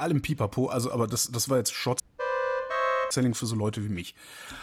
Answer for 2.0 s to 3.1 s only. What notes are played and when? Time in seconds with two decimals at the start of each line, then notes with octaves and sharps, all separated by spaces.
2.19 B4 C5 D5
2.70 C5 C#5 D#5 E5 C#6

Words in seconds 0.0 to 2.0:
allem Pipapo, also, aber das, das war jetzt Short